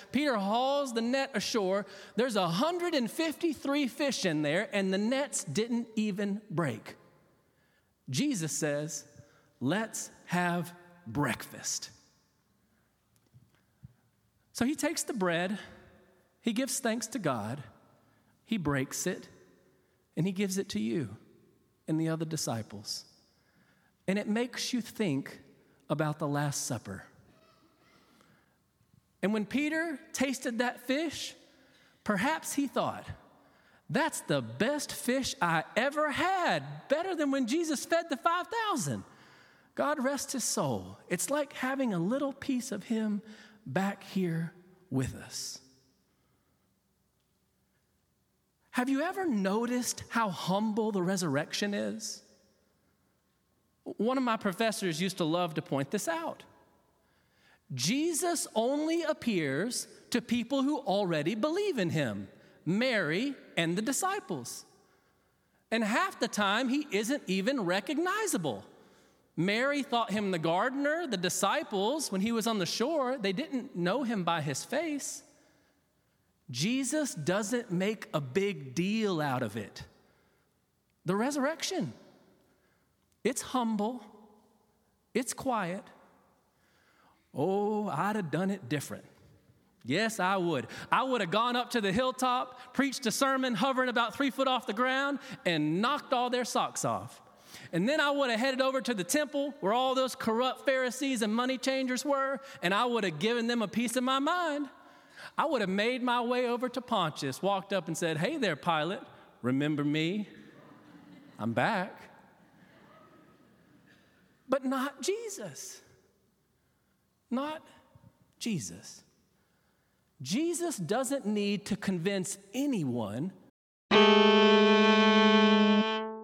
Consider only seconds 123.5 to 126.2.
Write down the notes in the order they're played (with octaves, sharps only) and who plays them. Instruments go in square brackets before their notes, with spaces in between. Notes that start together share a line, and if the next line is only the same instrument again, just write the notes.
[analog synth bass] G#3 [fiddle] A3 [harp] G4 G#4